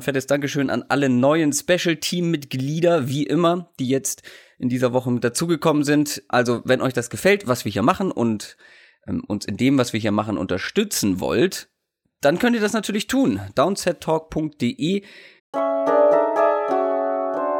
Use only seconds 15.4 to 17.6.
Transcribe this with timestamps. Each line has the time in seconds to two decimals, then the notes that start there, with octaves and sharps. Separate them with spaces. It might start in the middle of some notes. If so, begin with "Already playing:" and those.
15.54 C#4 E5 C#6
15.86 D4 G#4 A#4 D5
16.11 D#4 A4 E5 A#5
16.36 G#4 D5 E5 A5
16.68 C#4 F#4
17.34 D4 C5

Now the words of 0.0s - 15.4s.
ein fettes Dankeschön an alle neuen Special-Team-Mitglieder, wie immer, die jetzt in dieser Woche mit dazugekommen sind. Also, wenn euch das gefällt, was wir hier machen und ähm, uns in dem, was wir hier machen, unterstützen wollt, dann könnt ihr das natürlich tun. downsettalk.de.